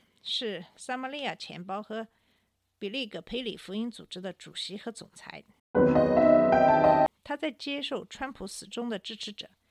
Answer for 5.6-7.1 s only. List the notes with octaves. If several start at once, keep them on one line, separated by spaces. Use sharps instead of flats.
E2 D#3 F#3 C4 D#4 B4
D#5
E5
G5
A5
D#5